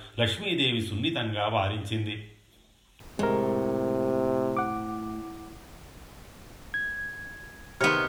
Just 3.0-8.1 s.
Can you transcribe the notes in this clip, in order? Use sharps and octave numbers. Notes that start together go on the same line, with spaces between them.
A2 C3 G#3 A#4
F#5 D6
G#6
C3 D#3 B3 C4 C#5 F6